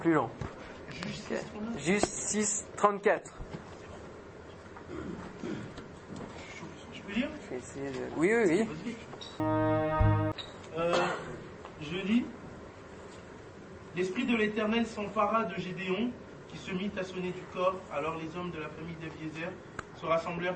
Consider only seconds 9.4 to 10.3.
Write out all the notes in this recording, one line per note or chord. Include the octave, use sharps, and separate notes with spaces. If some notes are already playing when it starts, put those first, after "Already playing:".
Already playing: A2 D#3 D#4
G#2